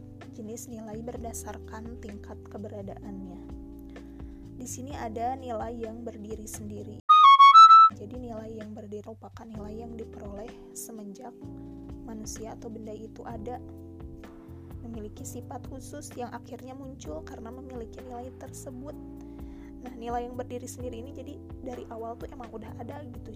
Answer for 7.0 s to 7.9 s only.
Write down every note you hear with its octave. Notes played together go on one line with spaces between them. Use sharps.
D#6
C#6
C#6
E6
E6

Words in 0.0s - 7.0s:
jenis nilai berdasarkan tingkat keberadaannya. Di sini ada nilai yang berdiri sendiri.